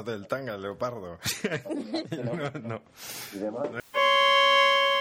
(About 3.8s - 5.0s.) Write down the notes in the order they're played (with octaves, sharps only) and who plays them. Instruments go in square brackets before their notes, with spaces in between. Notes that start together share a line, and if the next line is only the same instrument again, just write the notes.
[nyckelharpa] C#5 C6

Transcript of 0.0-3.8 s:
del tanga, el leopardo. no, no, no